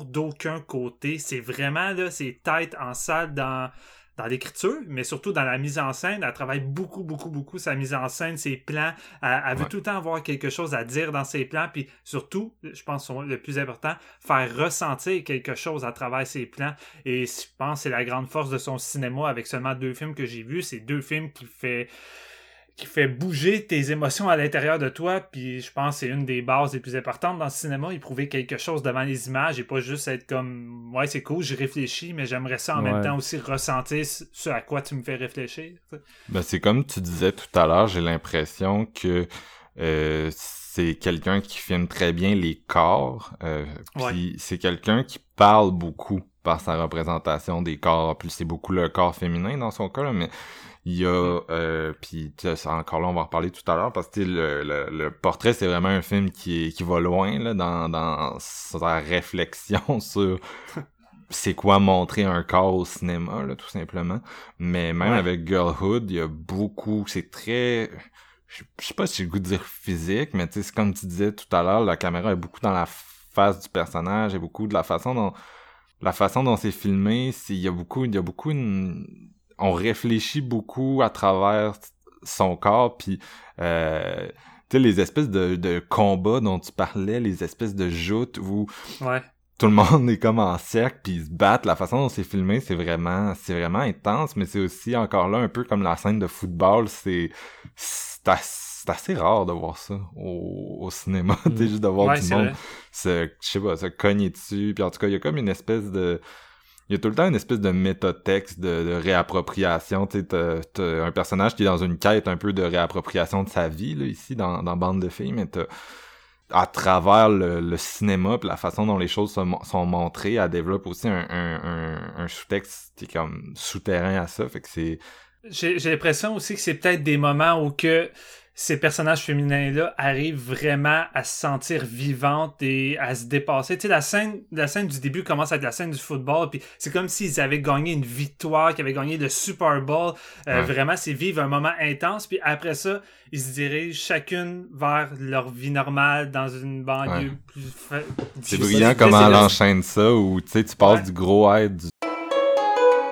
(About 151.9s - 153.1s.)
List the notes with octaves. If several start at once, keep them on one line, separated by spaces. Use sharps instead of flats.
E4
C#5
G#4
B4
C#4